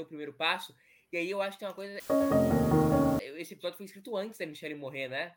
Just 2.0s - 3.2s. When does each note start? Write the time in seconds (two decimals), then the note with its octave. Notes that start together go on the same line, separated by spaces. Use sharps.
2.10 C#4 D#5
2.21 C#5
2.30 F1 D#5
2.50 D#2
2.71 D#3
2.92 C#4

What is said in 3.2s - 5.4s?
Esse episódio foi escrito antes da Michelle morrer, né?